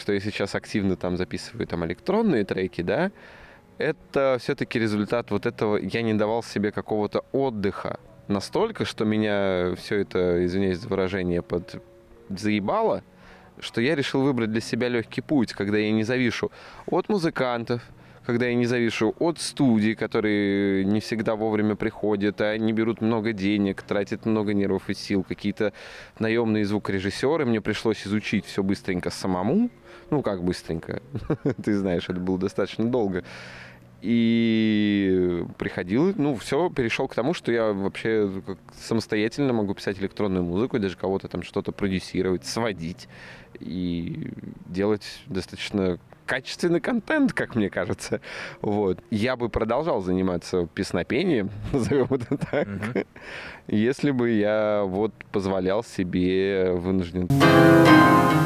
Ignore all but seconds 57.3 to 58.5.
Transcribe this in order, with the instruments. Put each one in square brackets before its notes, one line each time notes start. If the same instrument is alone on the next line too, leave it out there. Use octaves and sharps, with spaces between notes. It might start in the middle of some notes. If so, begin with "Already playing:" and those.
Already playing: [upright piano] C#3
[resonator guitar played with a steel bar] G2 E3 G#3 C4 E4
A#2 F3 G#3 C4 D#4
D#3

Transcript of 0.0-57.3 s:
что я сейчас активно там записываю там электронные треки, да, это все-таки результат вот этого. Я не давал себе какого-то отдыха настолько, что меня все это, извиняюсь за выражение, под заебало, что я решил выбрать для себя легкий путь, когда я не завишу от музыкантов, когда я не завишу от студий, которые не всегда вовремя приходят, а они берут много денег, тратят много нервов и сил, какие-то наемные звукорежиссеры. Мне пришлось изучить все быстренько самому. Ну, как быстренько. Ты знаешь, это было достаточно долго. И приходил, ну, все, перешел к тому, что я вообще самостоятельно могу писать электронную музыку, и даже кого-то там что-то продюсировать, сводить и делать достаточно качественный контент, как мне кажется. Вот. Я бы продолжал заниматься песнопением, назовем это так, Мгм. если бы я вот позволял себе, вынужден